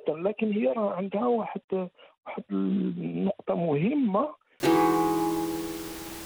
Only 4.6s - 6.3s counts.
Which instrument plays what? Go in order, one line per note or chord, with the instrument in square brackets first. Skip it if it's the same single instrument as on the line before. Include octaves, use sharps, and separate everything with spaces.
[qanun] E3 G#3 D#4 F#4